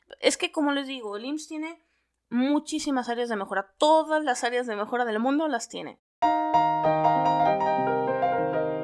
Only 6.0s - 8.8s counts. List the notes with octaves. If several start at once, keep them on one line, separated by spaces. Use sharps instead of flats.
D#4 F5 A#5
D#3 F5 A#5
D#3 D#5 G5
F5 A#5
C4
F5 A#5
F5
G3 D#5 G5
A#5
D#5 G5
C3
A#4
C3 C5
C5 F5
A#4
D#3 C5
A#4 D#5